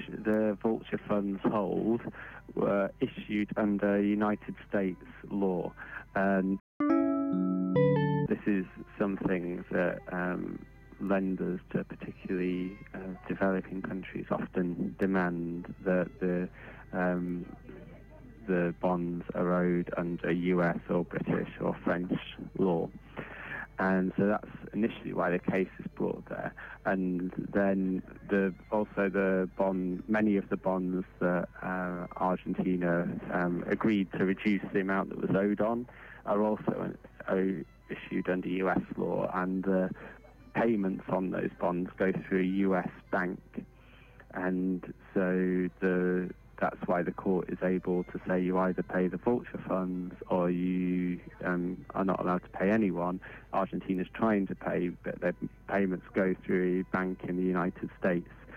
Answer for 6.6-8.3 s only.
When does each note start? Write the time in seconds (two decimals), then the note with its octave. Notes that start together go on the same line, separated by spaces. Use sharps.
6.80 D4
6.89 C#4 E4
7.33 F#3
7.75 D3 B4
7.96 A4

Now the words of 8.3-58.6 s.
this is something that um, lenders to particularly uh, developing countries often demand that the um, the bonds are owed under US or British or French law and so that's initially why the case is brought there. And then the also the bond, many of the bonds that uh, Argentina um, agreed to reduce the amount that was owed on are also uh, issued under U.S. law, and the payments on those bonds go through a U.S. bank, and so the that's why the court is able to say you either pay the vulture funds or you um, are not allowed to pay anyone. Argentina is trying to pay, but their payments go through a bank in the United States,